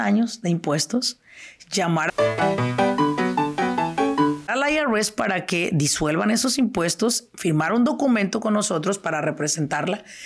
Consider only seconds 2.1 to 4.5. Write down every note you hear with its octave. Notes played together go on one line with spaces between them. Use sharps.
A2 D5
E3 G3 F#5
B2
G3 B3 G5
D3 B5
F#3 B3
D3 A5
F#3 B3 G5
E3 A5
A3 C#4 G5
D3 B5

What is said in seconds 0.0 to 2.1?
años de impuestos, llamar